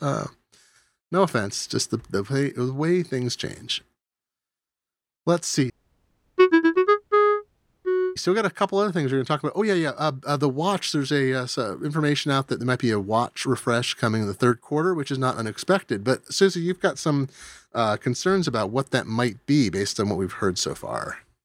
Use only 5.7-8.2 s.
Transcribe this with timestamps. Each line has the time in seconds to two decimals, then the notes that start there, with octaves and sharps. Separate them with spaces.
6.39 F#4
6.52 E4
6.64 E4
6.77 F#4
6.88 G#4
7.13 G#4
7.87 F#4